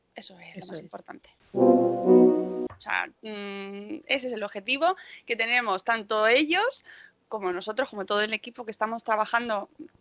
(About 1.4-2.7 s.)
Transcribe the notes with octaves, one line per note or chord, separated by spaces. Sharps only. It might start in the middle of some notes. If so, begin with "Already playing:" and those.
B2 G3 C4 F4
F#3 B3 D#4 F#4